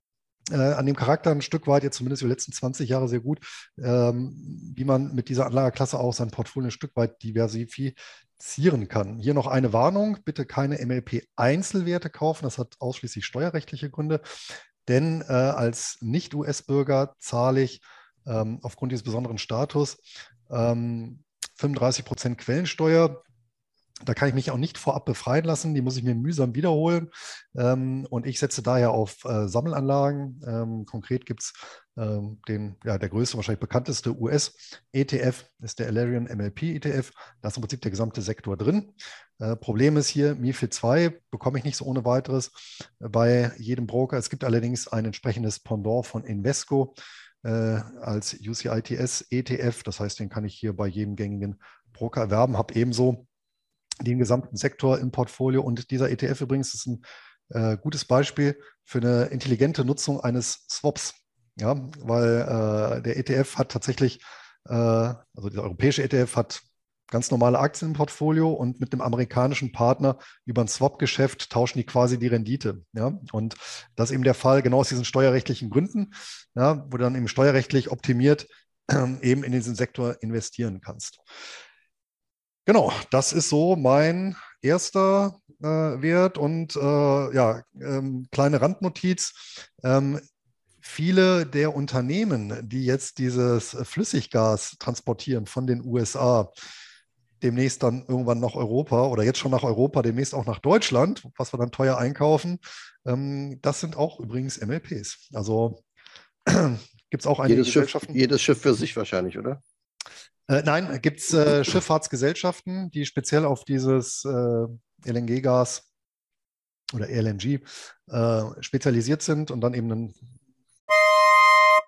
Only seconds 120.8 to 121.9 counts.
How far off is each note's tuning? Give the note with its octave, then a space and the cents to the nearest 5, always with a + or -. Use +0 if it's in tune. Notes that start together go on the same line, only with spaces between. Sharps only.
D#5 +0 C6 +0